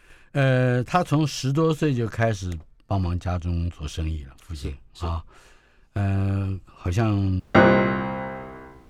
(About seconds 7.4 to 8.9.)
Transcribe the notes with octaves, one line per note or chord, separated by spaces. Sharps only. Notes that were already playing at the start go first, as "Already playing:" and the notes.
C2 A#2 C4 D#5 F#6